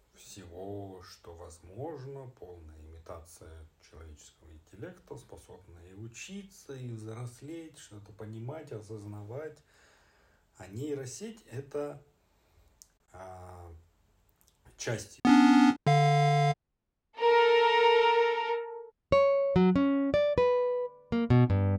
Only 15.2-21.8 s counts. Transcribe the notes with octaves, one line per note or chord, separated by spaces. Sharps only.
B3 C#4 D4
D3 F5
A4 A#4
C#5
F#3
C#4
D5
B4
A#3
B2
G2